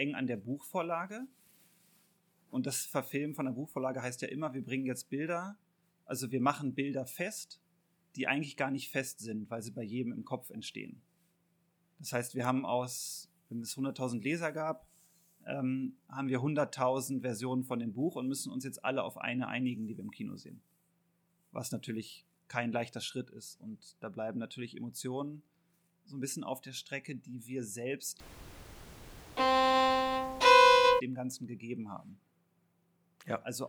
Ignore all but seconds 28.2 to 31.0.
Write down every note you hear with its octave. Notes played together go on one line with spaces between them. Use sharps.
C4
B4 C5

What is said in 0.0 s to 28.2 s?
eng an der Buchvorlage und das Verfilmen von der Buchvorlage heißt ja immer, wir bringen jetzt Bilder, also wir machen Bilder fest, die eigentlich gar nicht fest sind, weil sie bei jedem im Kopf entstehen. Das heißt, wir haben aus, wenn es 100.000 Leser gab, ähm, haben wir 100.000 Versionen von dem Buch und müssen uns jetzt alle auf eine einigen, die wir im Kino sehen was natürlich kein leichter Schritt ist. Und da bleiben natürlich Emotionen so ein bisschen auf der Strecke, die wir selbst